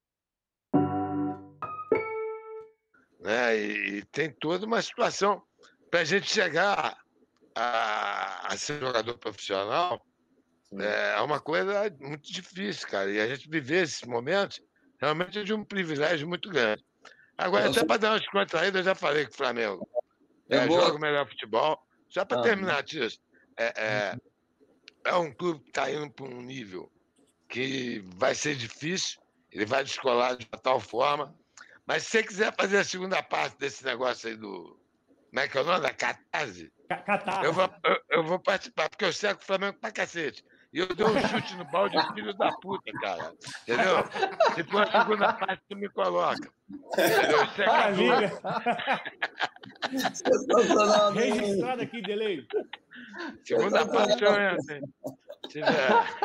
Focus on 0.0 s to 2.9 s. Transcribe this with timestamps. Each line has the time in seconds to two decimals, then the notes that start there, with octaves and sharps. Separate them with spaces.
0.74 G2 D3 F#4
1.62 D#6
1.92 A4 C#7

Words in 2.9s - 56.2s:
né? E, e, tem toda uma situação para a gente chegar a, a, ser jogador profissional. é uma coisa muito difícil, cara. E a gente viver esses momentos realmente é de um privilégio muito grande. Agora, até para dar uma descontraída, eu já falei que o Flamengo é, é joga o melhor futebol. Só para ah, terminar, Tias, é, é, é um clube que está indo para um nível que vai ser difícil, ele vai descolar de tal forma. Mas se você quiser fazer a segunda parte desse negócio aí do. Como é que é o nome? Da Catarse? Catarse. Eu vou, eu, eu vou participar, porque eu sei que o Flamengo pra cacete. E eu dei um chute no balde, filho da puta, cara. Entendeu? Depois a segunda parte tu me coloca. Entendeu? Isso é Maravilha. Registrado aqui, Delay. Segunda parte eu entro.